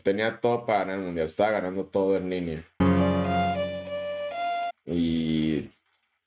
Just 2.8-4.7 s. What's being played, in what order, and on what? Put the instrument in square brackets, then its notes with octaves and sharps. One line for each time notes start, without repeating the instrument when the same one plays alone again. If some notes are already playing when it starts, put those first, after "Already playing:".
Already playing: [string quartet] F#2 C#3 F3
D5
F5
D5
D5
F5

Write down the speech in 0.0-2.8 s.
Tenía todo para ganar el mundial. Estaba ganando todo en línea.